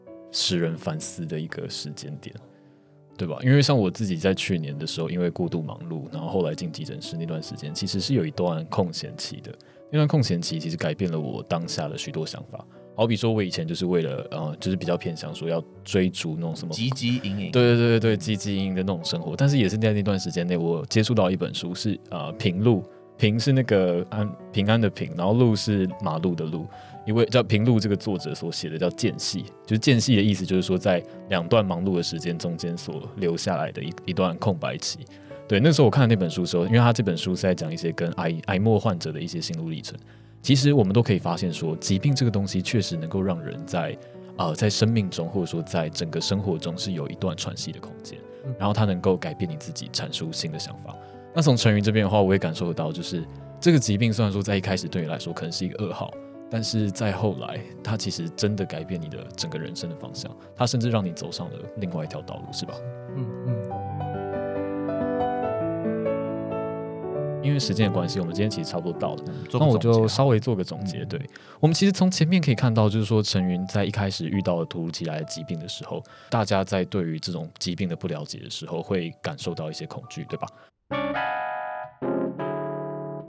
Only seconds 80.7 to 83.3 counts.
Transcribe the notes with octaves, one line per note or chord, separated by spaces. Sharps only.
C2 C#4 D4 D5 C#6 D6
D#5 F5 F#5 G#5 A5 B5
C3 F3 G#3 C#4
D3 F#3 E4 G#4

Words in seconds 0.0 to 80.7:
使人反思的一个时间点，对吧？因为像我自己在去年的时候，因为过度忙碌，然后后来进急诊室那段时间，其实是有一段空闲期的。那段空闲期其实改变了我当下的许多想法。好比说，我以前就是为了呃，就是比较偏向说要追逐那种什么汲汲营营，对对对对对，汲汲营营的那种生活。但是也是在那段时间内，我接触到一本书是呃平路。平是那个安平安的平，然后路是马路的路，一位叫平路这个作者所写的叫间隙，就是间隙的意思，就是说在两段忙碌的时间中间所留下来的一一段空白期。对，那时候我看了那本书的时候，因为他这本书是在讲一些跟癌癌末患者的一些心路历程。其实我们都可以发现说，疾病这个东西确实能够让人在啊、呃、在生命中或者说在整个生活中是有一段喘息的空间，然后它能够改变你自己，阐述新的想法。那从陈云这边的话，我也感受得到，就是这个疾病虽然说在一开始对你来说可能是一个噩耗，但是在后来，它其实真的改变你的整个人生的方向，它甚至让你走上了另外一条道路，是吧？嗯嗯。因为时间的关系，我们今天其实差不多到了，那我就稍微做个总结。对，我们其实从前面可以看到，就是说陈云在一开始遇到了突如其来的疾病的时候，大家在对于这种疾病的不了解的时候，会感受到一些恐惧，对吧？